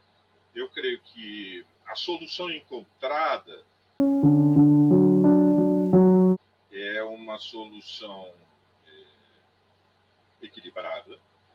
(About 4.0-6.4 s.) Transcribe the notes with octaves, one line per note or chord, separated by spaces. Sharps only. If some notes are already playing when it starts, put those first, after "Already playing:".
Already playing: C#4
D3
D3
F#3
D4
F#3
F#3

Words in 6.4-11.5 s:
é uma solução é, equilibrada,